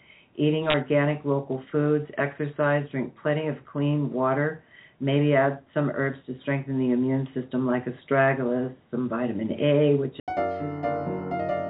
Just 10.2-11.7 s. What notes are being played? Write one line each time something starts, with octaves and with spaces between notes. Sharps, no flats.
F#5
F#2 D5 F5
D3
F#1 D5 F5
F#3
F#1 F5
D#5
D5 F5